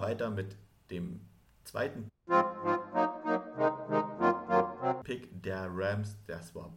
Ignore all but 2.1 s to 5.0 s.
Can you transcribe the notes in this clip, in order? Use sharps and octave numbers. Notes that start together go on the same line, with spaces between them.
G#2 F3 C4 F4
G#2 F3 C4 F4
F#3 A#3 D#4
F#3 A#3 D#4
C3 D#3 G#3 D#4
C3 D#3 G#3 D#4
F2 D#3 F#3 A#3 F4
F2 D#3 F#3 A#3 F4
C3 F#3 C4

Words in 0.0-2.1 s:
weiter mit dem zweiten